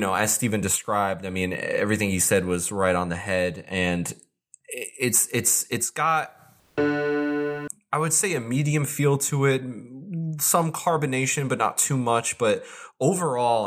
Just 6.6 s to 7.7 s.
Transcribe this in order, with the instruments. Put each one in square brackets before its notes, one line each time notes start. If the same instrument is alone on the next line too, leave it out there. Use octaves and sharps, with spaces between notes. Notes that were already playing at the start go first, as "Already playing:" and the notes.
[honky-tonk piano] D3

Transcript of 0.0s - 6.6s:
know, as Stephen described, I mean, everything he said was right on the head and it's it's it's got